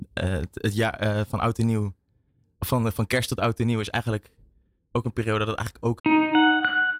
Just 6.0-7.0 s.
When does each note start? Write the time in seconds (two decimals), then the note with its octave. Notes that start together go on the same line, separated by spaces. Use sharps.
6.06 D#4
6.35 F#5
6.65 F#6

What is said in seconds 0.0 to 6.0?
het, het jaar van oud en nieuw, van, van kerst tot oud en nieuw, is eigenlijk ook een periode dat het eigenlijk ook